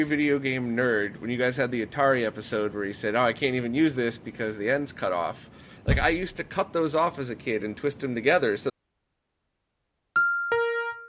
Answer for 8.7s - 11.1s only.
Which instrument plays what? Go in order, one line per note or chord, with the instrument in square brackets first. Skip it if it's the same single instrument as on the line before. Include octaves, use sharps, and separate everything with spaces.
[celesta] F6
[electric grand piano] A#4